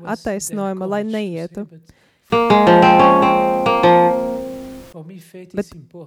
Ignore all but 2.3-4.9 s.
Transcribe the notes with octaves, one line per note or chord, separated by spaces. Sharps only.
A#3
G#3
F3
C4
C#4
C4
A#3
F3